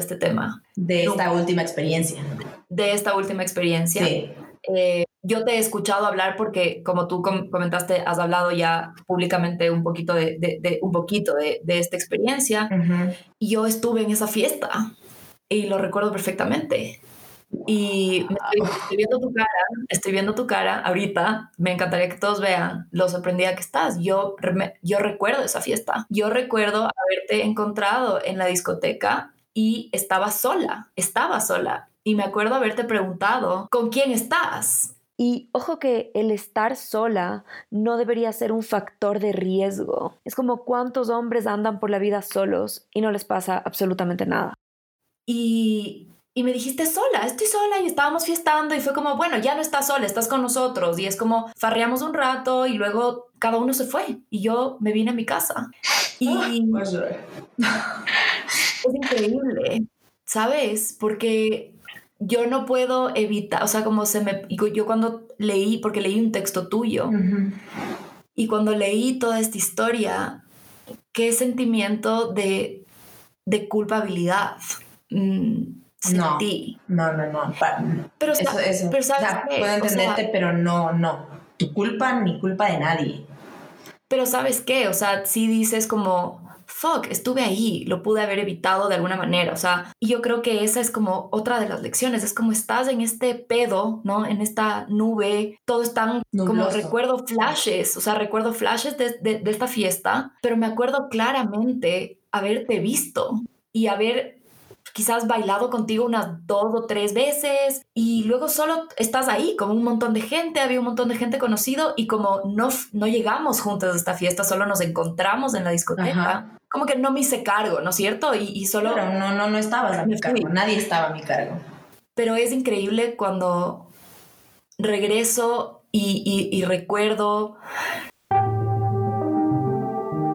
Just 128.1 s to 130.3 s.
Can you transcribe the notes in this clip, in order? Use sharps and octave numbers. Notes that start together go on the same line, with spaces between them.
A2 G4
A2
A2
A2
A2
A2
D#4
A2
C3
A3
A3
A3
D#3